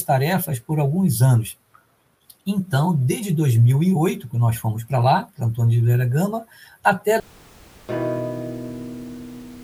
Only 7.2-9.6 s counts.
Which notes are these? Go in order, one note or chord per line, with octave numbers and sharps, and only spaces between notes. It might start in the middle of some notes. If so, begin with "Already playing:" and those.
B2 D#3 E3 B3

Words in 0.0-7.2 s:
tarefas por alguns anos. Então, desde 2008, que nós fomos para lá, para Antônio de Oliveira Gama, até